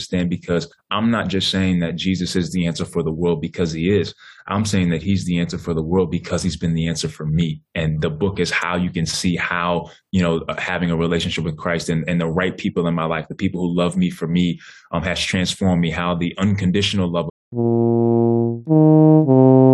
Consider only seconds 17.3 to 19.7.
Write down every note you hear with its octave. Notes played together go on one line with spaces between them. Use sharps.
A#2
D#3
C3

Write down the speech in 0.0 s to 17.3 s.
stand because I'm not just saying that Jesus is the answer for the world because he is. I'm saying that he's the answer for the world because he's been the answer for me. And the book is how you can see how, you know, having a relationship with Christ and, and the right people in my life, the people who love me for me, um, has transformed me, how the unconditional love